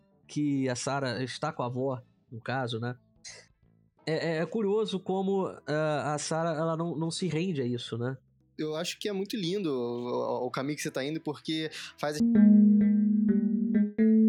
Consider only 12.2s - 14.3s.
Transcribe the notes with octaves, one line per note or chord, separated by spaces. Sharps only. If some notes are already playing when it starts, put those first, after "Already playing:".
Already playing: A#3
G#3
G#3
G3
G#3
A3